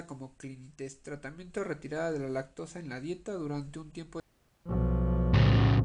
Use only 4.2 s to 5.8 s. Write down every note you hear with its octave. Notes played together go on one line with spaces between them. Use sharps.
B1 F3
A2 C#3